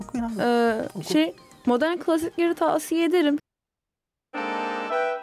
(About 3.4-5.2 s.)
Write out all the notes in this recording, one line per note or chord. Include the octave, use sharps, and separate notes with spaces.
G#3 A#3 C4 D4 D#4 A4
B4 E5 G5